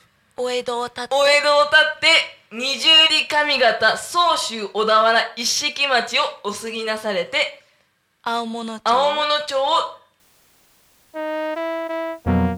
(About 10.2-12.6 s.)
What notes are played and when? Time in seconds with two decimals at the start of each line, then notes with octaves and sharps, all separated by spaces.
11.15 D#4
11.56 E4
11.89 E4
12.26 F2 B2 F#3 A#3